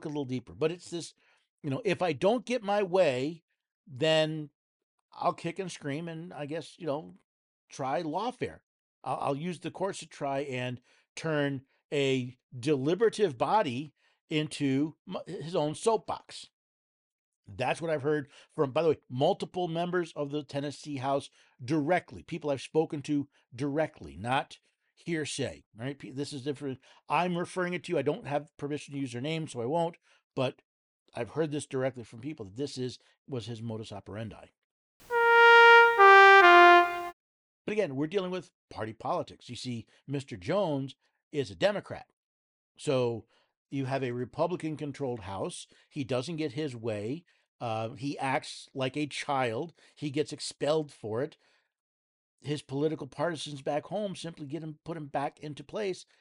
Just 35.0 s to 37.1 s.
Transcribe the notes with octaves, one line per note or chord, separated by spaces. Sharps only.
A#4
G4
F4